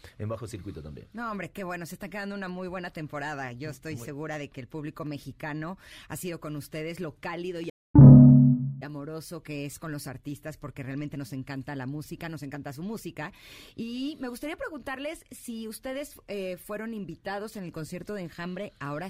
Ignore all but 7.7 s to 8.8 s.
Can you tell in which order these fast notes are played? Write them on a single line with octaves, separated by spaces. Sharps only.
D4 C#3 B3 G#3